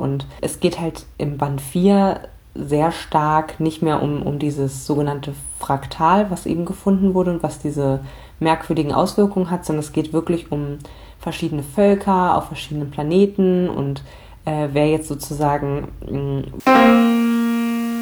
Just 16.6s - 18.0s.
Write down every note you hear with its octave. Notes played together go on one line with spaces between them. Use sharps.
C4
A#3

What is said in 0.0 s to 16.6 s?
Und es geht halt im Band 4 sehr stark nicht mehr um, um dieses sogenannte Fraktal, was eben gefunden wurde und was diese merkwürdigen Auswirkungen hat, sondern es geht wirklich um verschiedene Völker auf verschiedenen Planeten und äh, wer jetzt sozusagen mh,